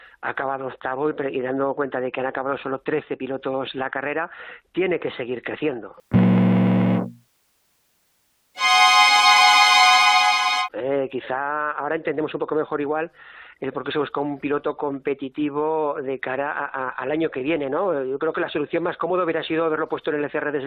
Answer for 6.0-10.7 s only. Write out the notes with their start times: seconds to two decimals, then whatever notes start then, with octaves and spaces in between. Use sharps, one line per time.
6.14 A#2 F#3
8.58 F#5 G#5 C6 D#6